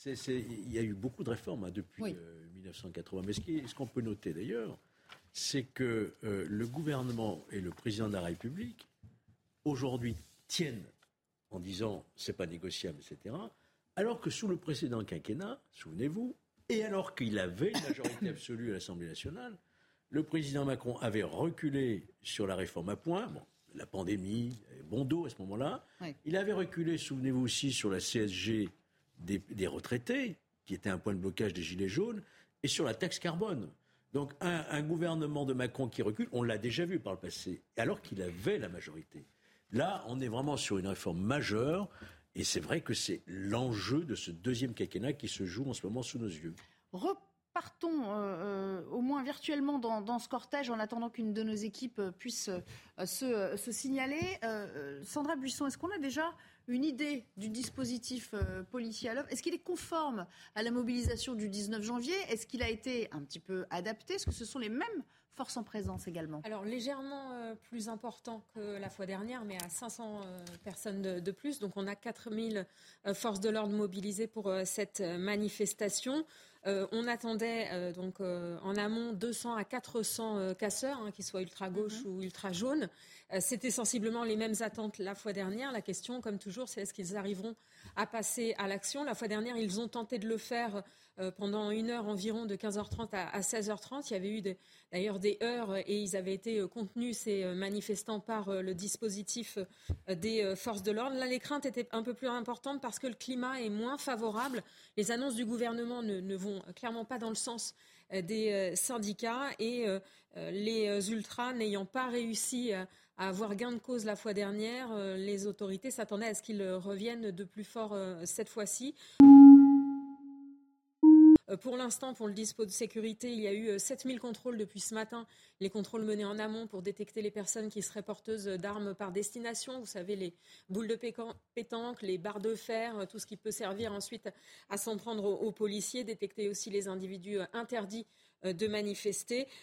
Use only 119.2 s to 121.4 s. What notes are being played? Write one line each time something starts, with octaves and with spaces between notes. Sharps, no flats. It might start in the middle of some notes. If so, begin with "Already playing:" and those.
Already playing: C#4
D#4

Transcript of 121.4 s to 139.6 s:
Pour l'instant, pour le dispositif de sécurité, il y a eu 7000 contrôles depuis ce matin, les contrôles menés en amont pour détecter les personnes qui seraient porteuses d'armes par destination. Vous savez, les boules de pétanque, les barres de fer, tout ce qui peut servir ensuite à s'en prendre aux policiers, détecter aussi les individus interdits euh, de manifester.